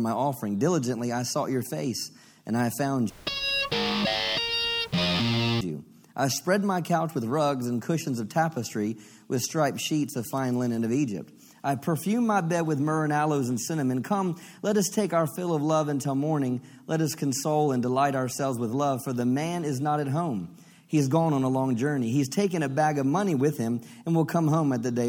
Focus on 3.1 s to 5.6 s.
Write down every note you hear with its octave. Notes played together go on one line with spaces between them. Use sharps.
C#5
G#3 A#4
C#5 E5
A#4
F2 D#5
A#2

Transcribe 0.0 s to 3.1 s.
my offering. Diligently I sought your face, and I found